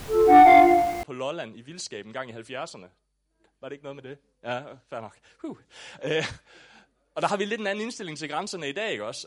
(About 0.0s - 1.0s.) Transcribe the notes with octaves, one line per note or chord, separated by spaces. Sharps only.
F4 A4
D4 F#5
F4 F5